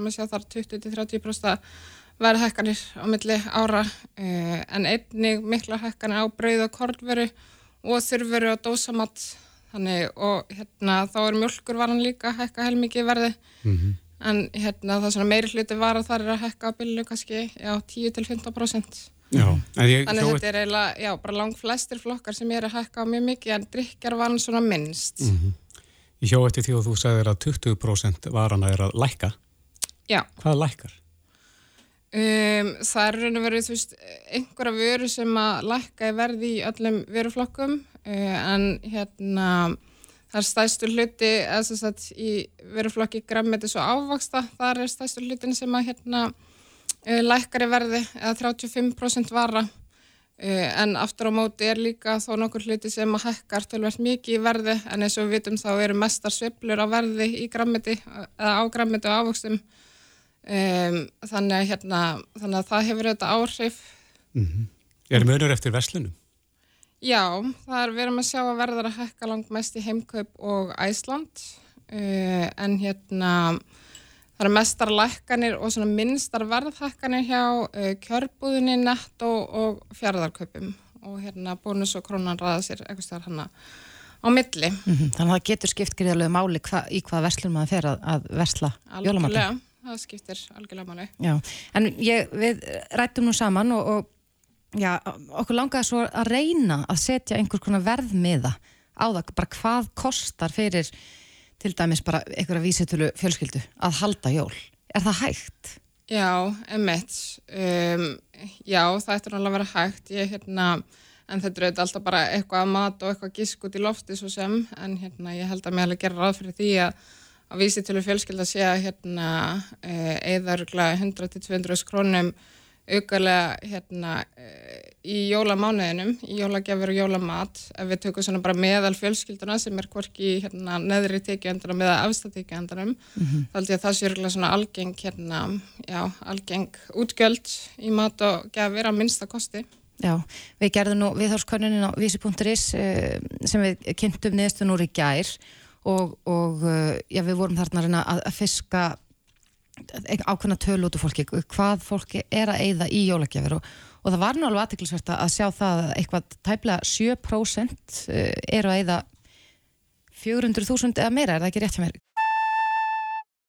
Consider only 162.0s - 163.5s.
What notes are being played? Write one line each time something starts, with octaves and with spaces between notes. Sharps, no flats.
A5